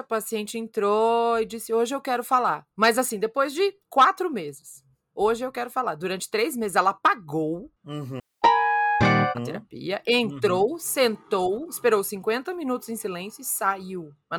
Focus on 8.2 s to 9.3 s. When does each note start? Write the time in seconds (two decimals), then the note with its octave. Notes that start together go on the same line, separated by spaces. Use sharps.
8.44 A#4 G#5 B5
9.01 A#2 D#3 G3 C5 D5 F#5